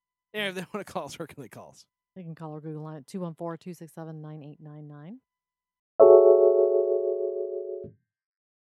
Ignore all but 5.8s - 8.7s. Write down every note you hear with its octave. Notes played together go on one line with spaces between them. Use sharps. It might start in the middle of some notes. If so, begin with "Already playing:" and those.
F#4 G#4 A4 C#5 E5